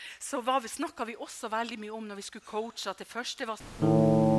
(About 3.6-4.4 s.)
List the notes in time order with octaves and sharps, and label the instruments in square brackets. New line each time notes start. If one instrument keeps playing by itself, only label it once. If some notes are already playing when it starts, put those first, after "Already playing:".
[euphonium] A2 [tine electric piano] D#3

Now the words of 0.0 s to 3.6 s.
så snakka vi også veldig mye om når vi skulle coache, at det første var